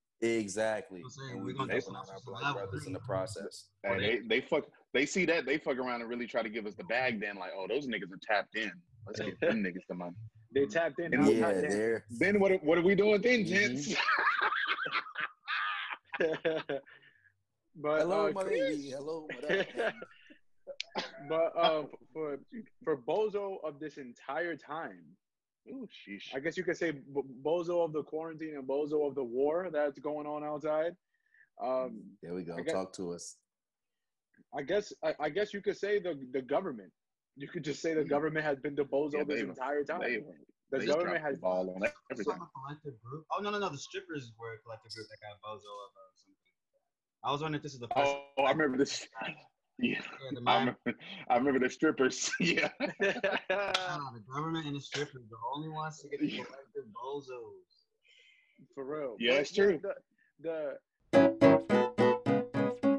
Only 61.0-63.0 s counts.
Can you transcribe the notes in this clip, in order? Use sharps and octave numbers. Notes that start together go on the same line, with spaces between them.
G#2 D#3 F#3 C#4 E4
G#2 D#3 F#3 C#4 E4
G#3 B3 F#4 A4
G#3 B3 F#4 A4
C#3 G#3 B3
C#3 G#3 B3
G#3 C#4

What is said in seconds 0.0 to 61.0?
exactly I'm saying and we're we gonna be do out our black brothers in the process Hey, they they fuck they see that they fuck around and really try to give us the bag. Then like, oh, those niggas are tapped in. Let's get them niggas the money. They tapped in. And now, we- yeah there Then what? What are we doing then, gents? but hello uh, my lady hello what up? but um, for for Bozo of this entire time, Ooh, sheesh. I guess you could say Bozo of the quarantine and Bozo of the war that's going on outside. Um, there we go I got- talk to us I guess I, I guess you could say the the government. You could just say the government has been the Bozo Yeah, this they- entire time. They, the they government dropped has the ball on everything. a collective group. Oh no, no, no. The strippers were a collective group that got bozo of uh, something. I was wondering if this is the first. Oh, I remember this. Yeah, Yeah, I remember, I remember the strippers. yeah, Nah, the government and the strippers, the only ones to get the collective bozos. For real. Yeah, But it's true. The, the